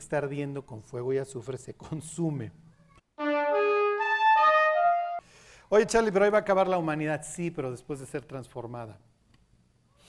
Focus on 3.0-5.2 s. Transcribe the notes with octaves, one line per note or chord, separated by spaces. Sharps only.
D4
G#4
A5
D#5
F5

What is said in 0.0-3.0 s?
está ardiendo con fuego y azufre, se consume.